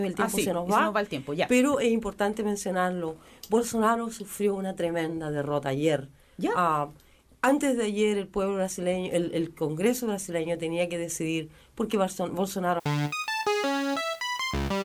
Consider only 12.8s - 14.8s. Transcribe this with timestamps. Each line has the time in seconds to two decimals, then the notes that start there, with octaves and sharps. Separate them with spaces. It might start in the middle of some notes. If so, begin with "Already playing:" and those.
12.86 D3
13.12 D#6
13.28 A5
13.47 G#4
13.64 C#4
13.97 E5
14.21 B5
14.39 C6
14.53 C#2
14.70 G3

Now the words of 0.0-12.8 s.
el tiempo Ah, se nos va. se nos va el tiempo, ya. Pero es importante mencionarlo. Bolsonaro sufrió una tremenda derrota ayer. Ah, antes de ayer, el pueblo brasileño, el, el Congreso brasileño tenía que decidir, porque Bolsonaro